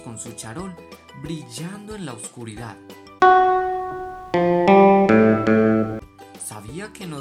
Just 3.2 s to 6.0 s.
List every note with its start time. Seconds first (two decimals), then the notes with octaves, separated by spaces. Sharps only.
3.22 F#4
4.34 F3
4.68 G3
5.09 A2
5.47 A2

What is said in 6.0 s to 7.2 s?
Sabía que no